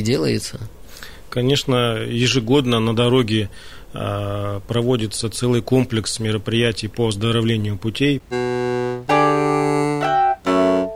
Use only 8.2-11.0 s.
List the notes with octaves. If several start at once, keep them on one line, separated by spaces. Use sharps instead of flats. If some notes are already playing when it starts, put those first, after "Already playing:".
B2
D3 G4 G#4 D5
F#4 E5 G5
F#2 A3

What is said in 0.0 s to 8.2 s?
делается? Конечно, ежегодно на дороге а, проводится целый комплекс мероприятий по оздоровлению путей,